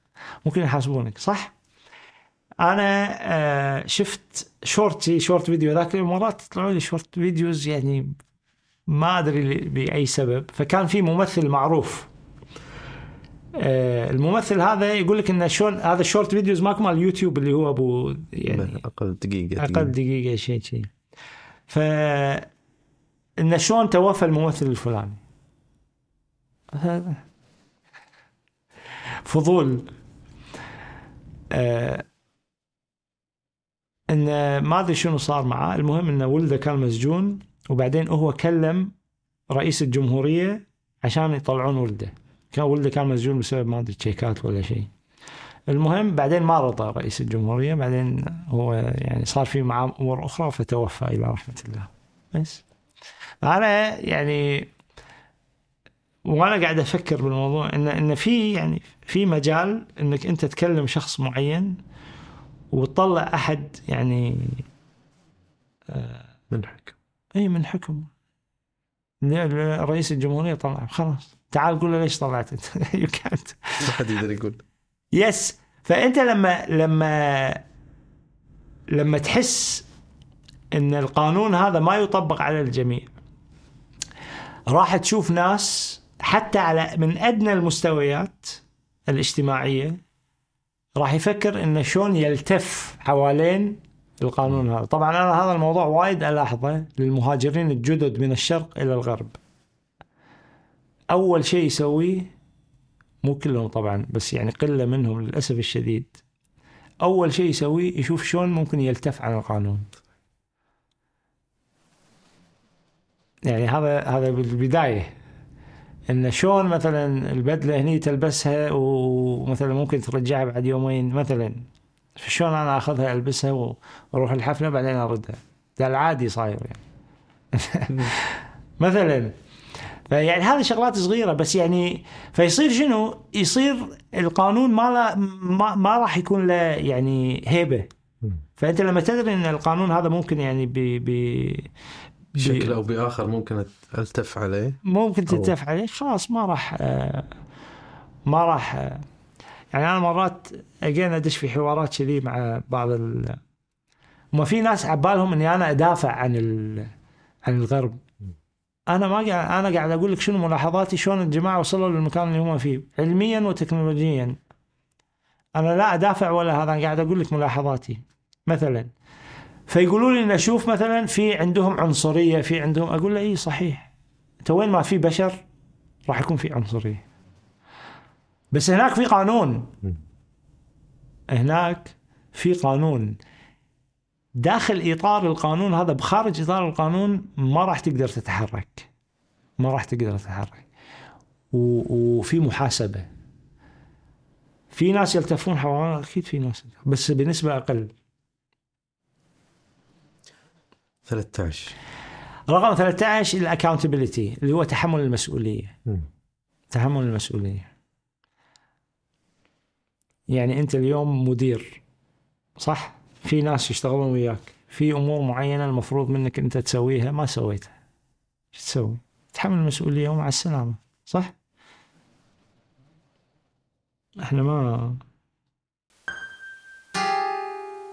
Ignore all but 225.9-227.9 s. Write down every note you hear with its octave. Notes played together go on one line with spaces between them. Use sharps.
G6
F4 G4 G#4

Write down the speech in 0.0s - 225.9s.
ممكن يحاسبونك صح؟ أنا آه شفت short short video ذاك اليوم مرات يطلعوا لي short videos يعني ما أدري بأي سبب فكان في ممثل معروف. آه الممثل هذا يقول لك ان شلون هذا ال short videos ماكو مال اليوتيوب اللي هو أبو يعني أقل دقيقة أقل دقيقة شيء شيء ف ان شلون توفى الممثل الفلاني. فضول. آه إن ما أدري شنو صار معاه المهم إنه ولده كان مسجون وبعدين هو كلم رئيس الجمهورية عشان يطلعون ولده. كان ولده كان مسجون بسبب ما أدري تشيكات ولا شيء. المهم بعدين ما رضى رئيس الجمهورية بعدين هو يعني صار في معاه امور أخرى فتوفى إلى رحمة الله. بس. أنا يعني وأنا قاعد أفكر بالموضوع ان إن في يعني في مجال إنك أنت تكلم شخص معين وتطلع أحد يعني من حكم. إي من حكم. رئيس الجمهورية طلع خلاص. تعال قول له ليش طلعت أنت؟ يو كانت ما حد يقدر يقول. يس فأنت لما لما لما تحس إن القانون هذا ما يطبق على الجميع راح تشوف ناس حتى على من أدنى المستويات الاجتماعية راح يفكر انه شلون يلتف حوالين القانون هذا. طبعا أنا هذا الموضوع وايد ألاحظه للمهاجرين الجدد من الشرق إلى الغرب. أول شيء يسويه مو كلهم طبعا بس يعني قلة منهم للأسف الشديد. أول شيء يسويه يشوف شلون ممكن يلتف عن القانون. يعني هذا هذا بالبداية. إن شلون مثلا البدلة هني تلبسها ومثلا ممكن ترجعها بعد يومين مثلا. شلون أنا أخذها ألبسها وأروح الحفلة بعدين أردها. ده العادي صاير يعني. مثلا. فيعني هذه شغلات صغيرة بس يعني فيصير شنو؟ يصير القانون ما لا ما, ما راح يكون له يعني هيبة. فأنت لما تدري إن القانون هذا ممكن يعني ب ب بشكل أو بآخر ممكن ألتف عليه ممكن تلتف عليه. خلاص ما راح آه، ما راح آه، يعني أنا مرات اجينا أدش في حوارات كذي مع بعض ال ما في ناس عبالهم إني أنا أدافع عن ال... عن الغرب. أنا ما قاعد أنا قاعد أقول لك شنو ملاحظاتي شلون الجماعة وصلوا للمكان اللي هم فيه. علميا وتكنولوجيا. أنا لا أدافع ولا هذا أنا قاعد أقول لك ملاحظاتي. مثلا فيقولوا لي إن أشوف مثلا في عندهم عنصرية في عندهم أقول له اي صحيح. أنت وين ما في بشر راح يكون في عنصرية. بس هناك في قانون. هناك في قانون. داخل إطار القانون هذا بخارج إطار القانون ما راح تقدر تتحرك. ما راح تقدر تتحرك. وفي محاسبة. في ناس يلتفون حول أكيد في ناس بس بنسبة أقل. 13 رقم 13 الاكاونتبيلتي اللي هو تحمل المسؤولية. مم. تحمل المسؤولية. يعني أنت اليوم مدير صح؟ في ناس يشتغلون وياك. في أمور معينة المفروض منك أنت تسويها ما سويتها. إيش تسوي؟ تحمل المسؤولية ومع السلامة صح؟ إحنا ما